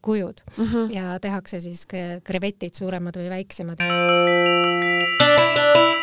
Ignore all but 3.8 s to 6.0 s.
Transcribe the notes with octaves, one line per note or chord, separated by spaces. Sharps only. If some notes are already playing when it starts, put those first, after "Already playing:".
Already playing: F3 D7
E6
E6
B6
F7
E6
B6
F7
D4 E6
E4 B6
D4 F7
E4 F7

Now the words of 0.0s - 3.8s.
kujud mm. -hmm. ja tehakse siis krevetid suuremad või väiksemad